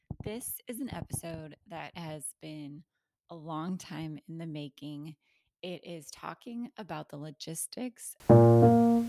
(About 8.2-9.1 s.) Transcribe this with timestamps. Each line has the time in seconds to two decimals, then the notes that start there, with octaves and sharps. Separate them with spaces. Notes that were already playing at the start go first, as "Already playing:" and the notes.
8.29 A#2
8.62 A#3